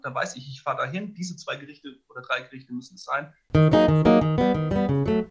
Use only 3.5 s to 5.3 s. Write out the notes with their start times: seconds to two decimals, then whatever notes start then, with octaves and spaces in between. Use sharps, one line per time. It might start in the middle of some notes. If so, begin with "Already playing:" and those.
3.55 D#3
3.71 F#3 A#3 D#4 G#4
3.88 D#3
4.05 F#3 A#3 D#4 G#4
4.21 D#3
4.38 G3 B3
4.54 D#3
4.71 G3 B3
4.89 C#3
5.06 F#3 A3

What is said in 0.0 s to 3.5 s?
Da weiß ich, ich fahre dahin, diese zwei Gerichte oder drei Gerichte müssen es sein.